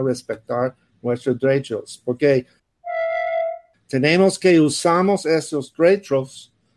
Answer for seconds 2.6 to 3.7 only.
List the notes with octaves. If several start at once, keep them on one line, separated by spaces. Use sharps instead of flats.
E5 F5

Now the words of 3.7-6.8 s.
tenemos que usamos esos derechos,